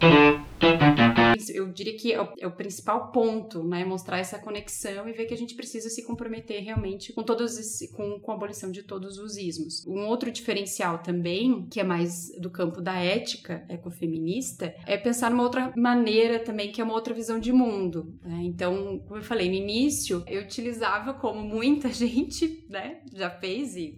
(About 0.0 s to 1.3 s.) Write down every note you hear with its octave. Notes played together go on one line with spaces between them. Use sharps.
E3
D3
E3
D3
A#2
A#2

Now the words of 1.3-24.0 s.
eu diria que é o, é o principal ponto, né, mostrar essa conexão e ver que a gente precisa se comprometer realmente com todos esse, com, com a abolição de todos os ismos. Um outro diferencial também, que é mais do campo da ética ecofeminista, é pensar numa outra maneira também, que é uma outra visão de mundo. Né? Então, como eu falei no início, eu utilizava como muita gente né, já fez e,